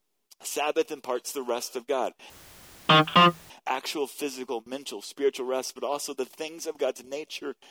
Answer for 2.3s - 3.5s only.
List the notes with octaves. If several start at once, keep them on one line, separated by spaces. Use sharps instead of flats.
D#3
F3